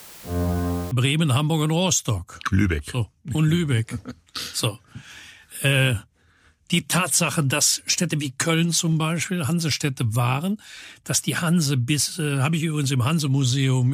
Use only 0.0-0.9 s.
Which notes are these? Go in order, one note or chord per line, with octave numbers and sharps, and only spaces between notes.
F2